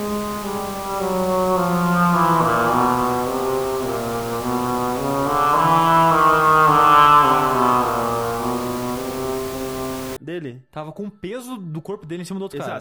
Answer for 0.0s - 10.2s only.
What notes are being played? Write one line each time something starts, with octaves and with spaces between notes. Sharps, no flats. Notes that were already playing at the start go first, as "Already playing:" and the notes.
Already playing: G#3
G3
F#3
F3
E3
A#2
B2
C3
A#2
B2
C#3
D3
E3
D#3
D3
C3
B2
A#2
B2
C3
C3